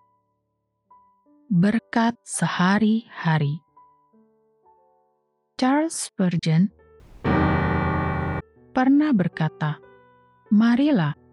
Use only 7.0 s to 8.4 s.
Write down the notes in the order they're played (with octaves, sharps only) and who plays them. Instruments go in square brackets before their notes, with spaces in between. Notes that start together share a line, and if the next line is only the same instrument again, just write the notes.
[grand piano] F1 D#2 D#3 F#3